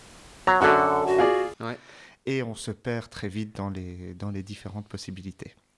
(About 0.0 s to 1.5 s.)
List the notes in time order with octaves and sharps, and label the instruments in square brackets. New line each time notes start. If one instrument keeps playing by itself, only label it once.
[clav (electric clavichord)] F#3 [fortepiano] A#5
[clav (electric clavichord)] F#2 D3 [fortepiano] F#4 [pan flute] A4
[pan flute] F#4
[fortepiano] F4 G#4 D5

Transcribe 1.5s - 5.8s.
Ouais. Et on se perd très vite dans les, dans les différentes possibilités